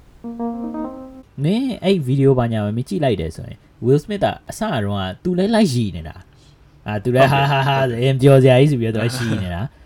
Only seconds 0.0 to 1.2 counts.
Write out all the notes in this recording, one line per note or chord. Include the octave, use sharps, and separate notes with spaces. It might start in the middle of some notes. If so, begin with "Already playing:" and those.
A#3
A#3
C4
D#4
D#4
C4